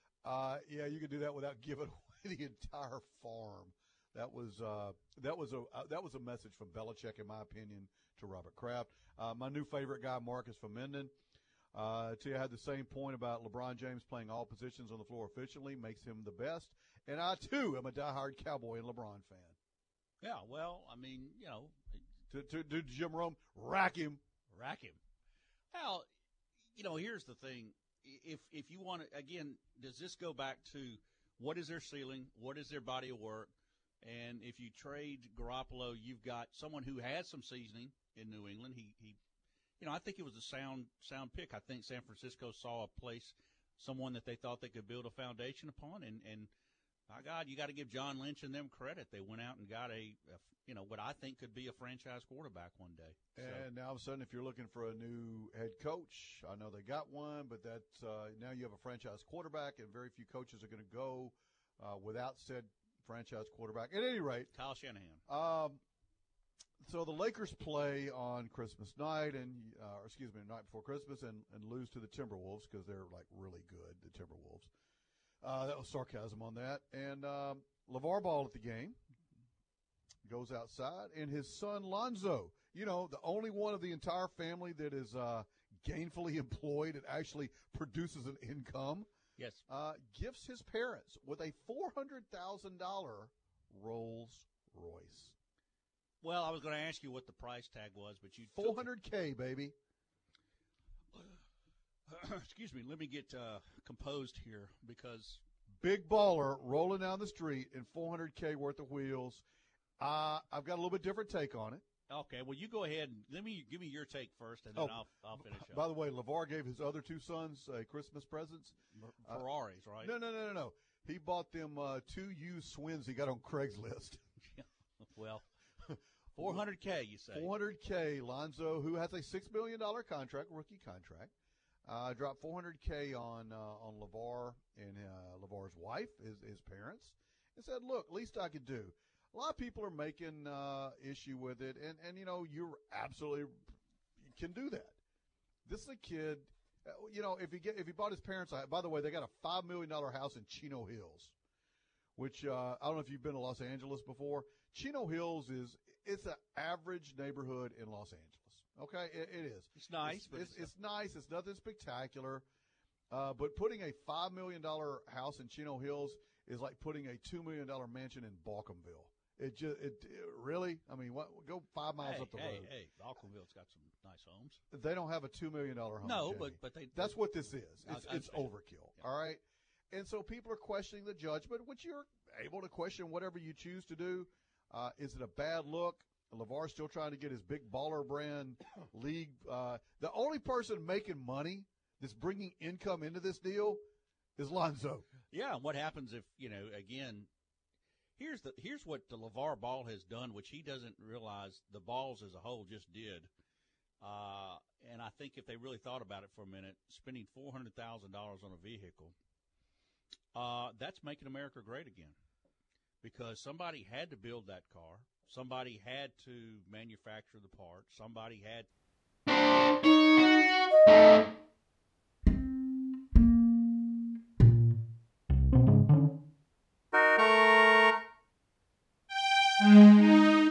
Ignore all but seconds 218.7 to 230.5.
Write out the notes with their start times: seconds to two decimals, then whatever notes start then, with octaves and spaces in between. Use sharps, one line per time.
219.28 D4 C5
219.84 D#4 C#5
220.18 F#4
220.71 D#5
220.87 A3 D#4
222.27 C4
223.16 A#3
224.40 A#2
225.30 C2
225.53 B2 C4
225.67 G#2 C#3 G#3
225.89 D3 D#3 C#4
226.93 D#4 F#4 A#4
227.18 A3 A#4 A#5 C#6
229.08 G5
229.59 G#3
229.96 D#4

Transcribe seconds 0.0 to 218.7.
Uh, yeah, you could do that without giving away the entire farm. That was uh, that was a uh, that was a message from Belichick, in my opinion, to Robert Kraft. Uh, my new favorite guy, Marcus from. Uh, Tia had the same point about LeBron James playing all positions on the floor efficiently makes him the best. And I too am a diehard Cowboy and LeBron fan. yeah, well, I mean, you know, To, to, to Jim Rome, rack him. rack him. Well, you know, here's the thing: if if you want to, again, does this go back to what is their ceiling? What is their body of work? And if you trade Garoppolo, you've got someone who has some seasoning in New England. He he, you know, I think it was a sound sound pick. I think San Francisco saw a place, someone that they thought they could build a foundation upon, and and my God, you got to give John Lynch and them credit. They went out and got a, a you know, what I think could be a franchise quarterback one day. So- And now all of a sudden, if you're looking for a new head coach, I know they got one, but that's uh, now you have a franchise quarterback, and very few coaches are going to go uh, without said franchise quarterback. At any rate, Kyle Shanahan. Um, so the Lakers play on Christmas night, and uh, or excuse me, night before Christmas, and, and lose to the Timberwolves because they're like really good. The Timberwolves. Uh, that was sarcasm on that. And um, LaVar Ball at the game goes outside, and his son Lonzo, you know, the only one of the entire family that is uh, gainfully employed and actually produces an income. Yes. Uh, gifts his parents with a four hundred thousand dollar Rolls Royce. Well, I was going to ask you what the price tag was, but you Four hundred K, baby. excuse me. Let me get uh, composed here because big baller rolling down the street in 400k worth of wheels. Uh, I've got a little bit different take on it. Okay, well, you go ahead and let me give me your take first, and then I'll, I'll finish up. By the way, LaVar gave his other two sons a Christmas presents. Uh, Ferraris, right? No, no, no, no, no. He bought them uh, two used Schwinns he got on Craigslist. well, 400K, you say? 400K. Lonzo, who has a $6 million contract, rookie contract, uh, dropped 400K on uh, on LaVar and uh, LaVar's wife, his, his parents, and said, look, least I could do. A lot of people are making uh, issue with it, and, and, you know, you're absolutely you can do that. This is a kid, uh, you know, if he get if he bought his parents, by the way, they got a five million dollar house in Chino Hills, which uh, I don't know if you've been to Los Angeles before. Chino Hills is it's an average neighborhood in Los Angeles. Okay, it, it is. It's nice, It's, but it's, it's- it's nice. It's nothing spectacular. Uh, but putting a five million dollar house in Chino Hills is like putting a two million dollar mansion in Bawcomville. It just it, it- really. I mean, what, go five miles hey, up the hey, road. hey, Bawcomville's got some nice homes. They don't have a two million dollar home. No, Jamie. but- but they- That's what this is. It's, it's overkill. All right, and so people are questioning the judgment, which you're able to question whatever you choose to do. Uh, is it a bad look? LaVar's still trying to get his big baller brand league. Uh, the only person making money that's bringing income into this deal is Lonzo. Yeah, and what happens if you know? Again, here's the here's what the LaVar Ball has done, which he doesn't realize the balls as a whole just did. Uh, and I think if they really thought about it for a minute, spending four hundred thousand dollars on a vehicle, uh, that's making America great again, because somebody had to build that car, somebody had to manufacture the part, somebody had